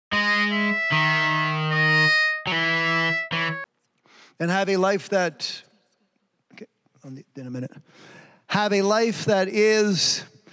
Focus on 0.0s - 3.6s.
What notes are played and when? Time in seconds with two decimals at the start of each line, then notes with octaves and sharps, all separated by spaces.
0.12 G#3 D#5
0.53 E5
0.92 D#3
1.72 D#5
2.47 F#3
2.52 E3 E5
3.32 E3 C#5